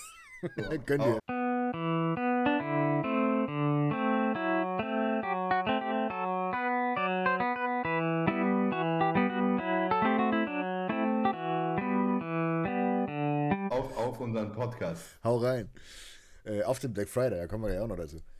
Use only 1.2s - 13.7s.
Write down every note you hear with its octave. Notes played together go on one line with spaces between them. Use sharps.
B3
E3
B3
D4
D3 E4
A3 C4
D3
A3 C4
F#3 E4
A3 C4
F#3 G4
F#4
A3 C4
G4
F#3 A4
B3 B4
F#3 D5
C5
B3
B4
E3 B4
G3 B3 E4
E3 F#4
G4
G3 B3
F#4
F#3 E4
A4
A3 C4 G4
F#4
E4
F#3 D4
A3 C4 E4
G4
E3 F#4
G3 B3
E3
G3 B3
D3
G3